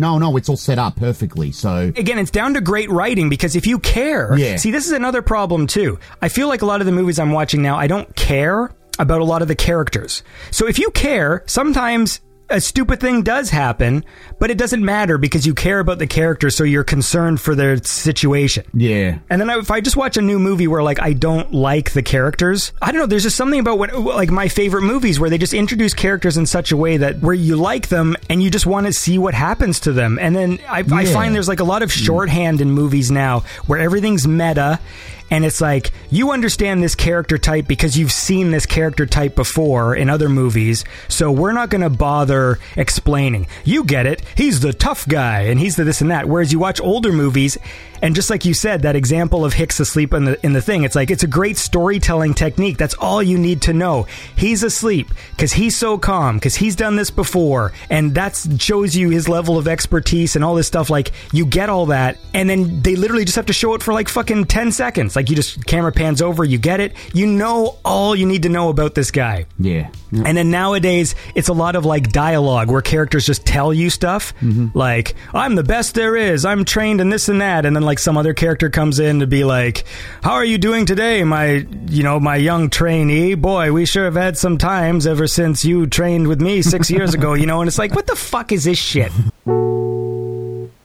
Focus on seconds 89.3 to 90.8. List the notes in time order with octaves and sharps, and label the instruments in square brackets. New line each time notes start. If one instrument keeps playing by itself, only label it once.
[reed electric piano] A#2 F#4 A4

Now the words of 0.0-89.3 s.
No, no, it's all set up perfectly. So Again, it's down to great writing because if you care, Yeah. see, this is another problem too. I feel like a lot of the movies I'm watching now, I don't care about a lot of the characters. So if you care, sometimes a stupid thing does happen, but it doesn't matter because you care about the characters, so you're concerned for their situation. yeah, And then I, if I just watch a new movie where like I don't like the characters, I don't know. There's just something about what like my favorite movies where they just introduce characters in such a way that where you like them and you just want to see what happens to them. And then I, I find there's like a lot of shorthand in movies now where everything's meta. And it's like, you understand this character type because you've seen this character type before in other movies, so we're not going to bother explaining. You get it. He's the tough guy, and he's the this and that. Whereas you watch older movies, and just like you said, that example of Hicks asleep in the in the thing, it's like it's a great storytelling technique. That's all you need to know. He's asleep because he's so calm because he's done this before, and that shows you his level of expertise and all this stuff. Like you get all that, and then they literally just have to show it for like fucking ten seconds. Like you just camera pans over, you get it. You know all you need to know about this guy. yeah, yeah. And then nowadays, it's a lot of like dialogue where characters just tell you stuff mm-hmm. like, I'm the best there is, I'm trained in this and that. And then like some other character comes in to be like, How are you doing today, my, you know, my young trainee? Boy, we sure have had some times ever since you trained with me six years ago, you know? And it's like, What the fuck is this shit?